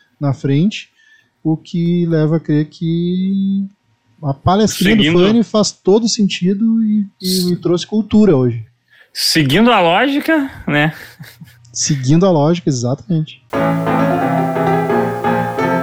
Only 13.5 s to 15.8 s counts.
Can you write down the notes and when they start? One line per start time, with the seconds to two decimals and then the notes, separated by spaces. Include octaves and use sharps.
13.53 A2 E3 C#4
13.87 A2 E3 C4
13.99 C#4
14.10 F4
14.21 C3 E3 G4
14.38 G4
14.55 C3 E3 G#4
14.67 G4
14.73 G#4
14.89 A#2 F3 G#4
15.24 A#2 F3 G#4
15.58 C3 A4
15.63 F3